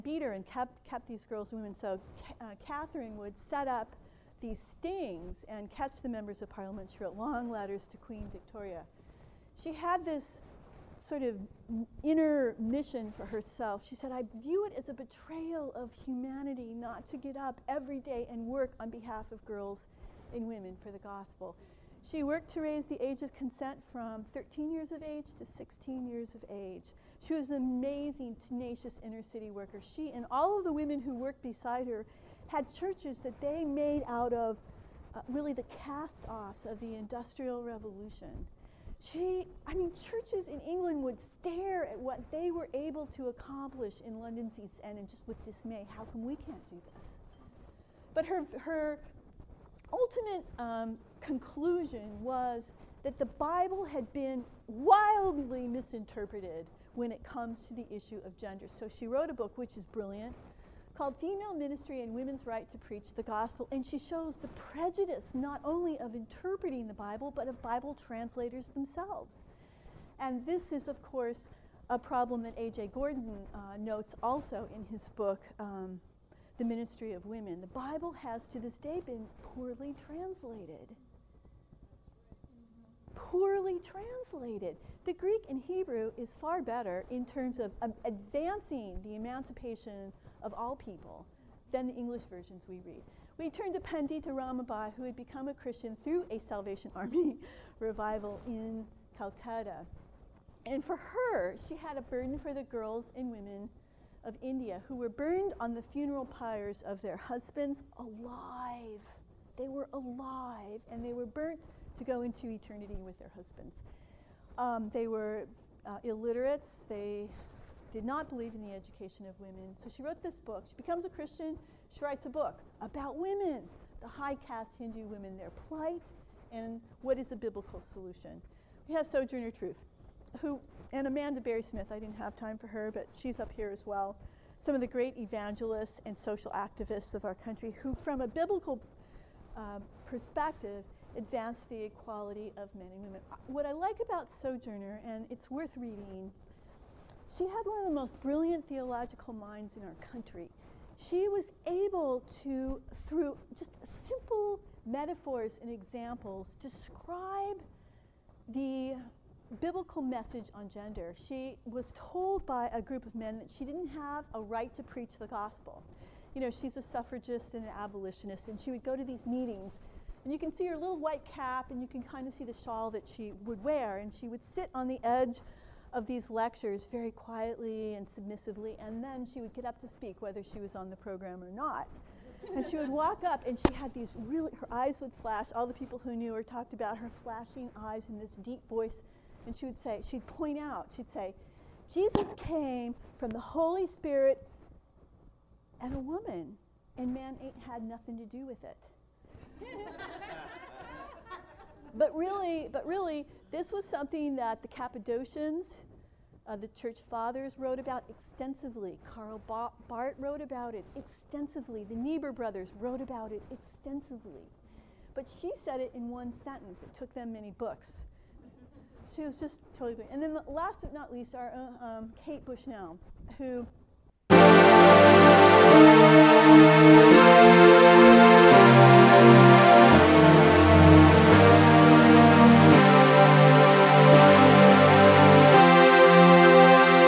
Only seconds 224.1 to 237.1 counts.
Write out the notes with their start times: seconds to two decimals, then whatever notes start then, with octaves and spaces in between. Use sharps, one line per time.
224.30 G2 F3 A3 D4 G4
225.70 D#3 A3 D#4 A4
227.11 F3 A#3 F4 A4 C5
228.51 C3 G3 A#3 F4
229.91 F2 D#3 A3
231.31 G2 D#3 A#3
232.71 D3 G3 C4
234.12 G2 D3 G3 C4
235.52 F3 C4 G4 C5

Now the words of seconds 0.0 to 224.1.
beat her and kept, kept these girls and women. So uh, Catherine would set up these stings and catch the members of parliament. She wrote long letters to Queen Victoria. She had this sort of inner mission for herself. She said, I view it as a betrayal of humanity not to get up every day and work on behalf of girls and women for the gospel. She worked to raise the age of consent from 13 years of age to 16 years of age. She was an amazing, tenacious inner city worker. She and all of the women who worked beside her had churches that they made out of uh, really the cast offs of the Industrial Revolution. She, I mean, churches in England would stare at what they were able to accomplish in London's East End and just with dismay, how come we can't do this? But her, her ultimate um, conclusion was that the Bible had been wildly misinterpreted when it comes to the issue of gender. So she wrote a book, which is brilliant, called Female Ministry and Women's Right to Preach the Gospel. And she shows the prejudice not only of interpreting the Bible, but of Bible translators themselves. And this is, of course, a problem that A.J. Gordon uh, notes also in his book, um, The Ministry of Women. The Bible has to this day been poorly translated poorly translated. The Greek and Hebrew is far better in terms of um, advancing the emancipation of all people than the English versions we read. We turn to Pandita Ramabai, who had become a Christian through a Salvation Army revival in Calcutta. And for her, she had a burden for the girls and women of India who were burned on the funeral pyres of their husbands alive. They were alive and they were burnt to go into eternity with their husbands. Um, they were uh, illiterates. They did not believe in the education of women. So she wrote this book. She becomes a Christian. She writes a book about women, the high caste Hindu women, their plight, and what is a biblical solution. We have Sojourner Truth, who, and Amanda Berry Smith. I didn't have time for her, but she's up here as well. Some of the great evangelists and social activists of our country who, from a biblical uh, perspective, advance the equality of men and women. What I like about Sojourner, and it's worth reading, she had one of the most brilliant theological minds in our country. She was able to, through just simple metaphors and examples, describe the biblical message on gender. She was told by a group of men that she didn't have a right to preach the gospel. You know, she's a suffragist and an abolitionist, and she would go to these meetings and you can see her little white cap, and you can kind of see the shawl that she would wear. And she would sit on the edge of these lectures very quietly and submissively, and then she would get up to speak, whether she was on the program or not. and she would walk up, and she had these really, her eyes would flash. All the people who knew her talked about her flashing eyes and this deep voice. And she would say, she'd point out, she'd say, Jesus came from the Holy Spirit and a woman, and man ain't had nothing to do with it but really, but really, this was something that the Cappadocians, uh, the church fathers wrote about extensively. Karl ba- Barth wrote about it extensively. The Niebuhr brothers wrote about it extensively. But she said it in one sentence. It took them many books. She was just totally great. And then the last but not least, our uh, um, Kate Bushnell, who